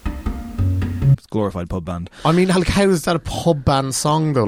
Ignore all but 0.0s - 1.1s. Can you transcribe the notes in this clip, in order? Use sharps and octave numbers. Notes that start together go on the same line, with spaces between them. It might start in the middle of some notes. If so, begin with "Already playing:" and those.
D4
A#3
F#2
B3
C#3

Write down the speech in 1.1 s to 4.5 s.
It's glorified pub band. I mean, like, how is that a pub band song though?